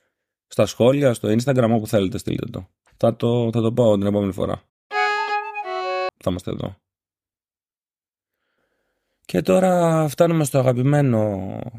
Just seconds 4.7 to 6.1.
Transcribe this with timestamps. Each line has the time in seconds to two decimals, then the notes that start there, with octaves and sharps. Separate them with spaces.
4.92 G#4 F#5
5.16 A5
5.29 G#5
5.41 A5
5.52 G#5
5.64 F#4 E5
5.82 C#5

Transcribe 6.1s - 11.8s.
Θα είμαστε εδώ. Και τώρα φτάνουμε στο αγαπημένο